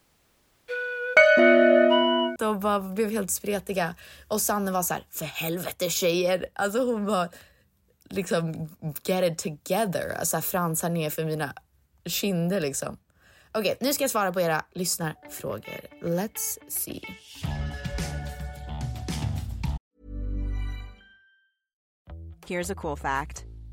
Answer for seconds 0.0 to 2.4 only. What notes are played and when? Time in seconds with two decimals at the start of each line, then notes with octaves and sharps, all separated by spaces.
0.68 B4
1.17 D5 D#5 F#6 C#7
1.37 B3 F4 E5
1.89 B5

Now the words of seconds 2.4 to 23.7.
De bara blev helt spretiga. Och Sanne var så här, för helvete tjejer. Alltså hon var liksom get it together. Alltså fransar ner för mina kinder liksom. Okej, nu ska jag svara på era lyssnarfrågor. Let's see. Here's a cool fact